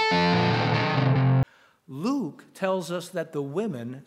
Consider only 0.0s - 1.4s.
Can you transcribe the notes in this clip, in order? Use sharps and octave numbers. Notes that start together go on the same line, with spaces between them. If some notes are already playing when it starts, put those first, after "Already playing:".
Already playing: A4
F3
A#2
D#3
D#3
C3
C3